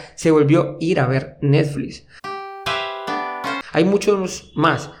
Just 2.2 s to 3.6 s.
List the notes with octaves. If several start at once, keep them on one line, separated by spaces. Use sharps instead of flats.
G4
G4 B4 C5 E5 F5 G#5
B3 D4
C#4 F4 C5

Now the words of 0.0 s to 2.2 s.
Se volvió ir a ver Netflix.